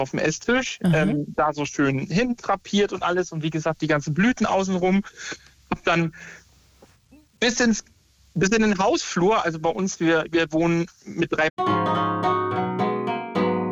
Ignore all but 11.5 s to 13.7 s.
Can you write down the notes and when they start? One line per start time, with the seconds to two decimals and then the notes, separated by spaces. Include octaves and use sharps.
11.58 F#4
11.66 G#2 F3 C#4 F4
11.86 D#4
11.95 C#4 F4
12.23 D#4 F#4
12.51 B2 F#3
12.79 G#3 B3
13.07 A#3
13.35 G#2 F#3 G#3 B3